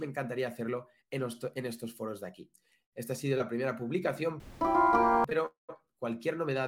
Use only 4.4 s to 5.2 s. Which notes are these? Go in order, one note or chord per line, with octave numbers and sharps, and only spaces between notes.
E4 G4
F4
A#3 G4